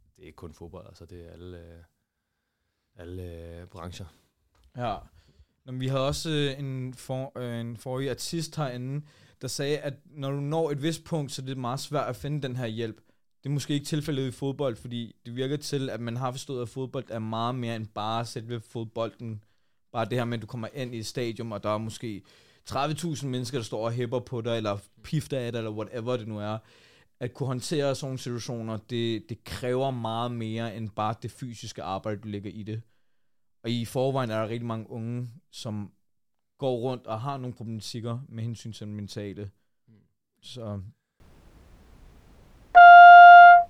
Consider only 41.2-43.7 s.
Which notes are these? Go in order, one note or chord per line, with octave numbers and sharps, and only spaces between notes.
F5